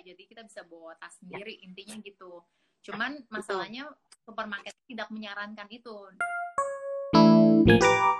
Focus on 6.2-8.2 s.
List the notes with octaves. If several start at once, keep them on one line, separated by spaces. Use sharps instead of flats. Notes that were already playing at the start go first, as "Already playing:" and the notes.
F5
C#5
E3 A3 D4 E4
A1 F3 A#3 G#5
G4 B4 A#5 D6